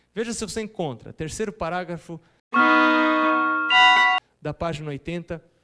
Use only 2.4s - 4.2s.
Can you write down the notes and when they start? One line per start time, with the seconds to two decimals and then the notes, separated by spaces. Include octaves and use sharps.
2.54 B3 D#4 C#6 F6
3.70 F#5 B5 F7